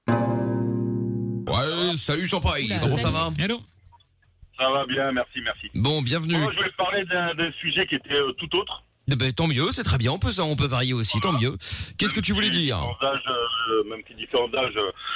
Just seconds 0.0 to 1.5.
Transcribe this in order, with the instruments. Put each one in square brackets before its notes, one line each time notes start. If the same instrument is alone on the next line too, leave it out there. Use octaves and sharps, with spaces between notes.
[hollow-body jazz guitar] C2 A#2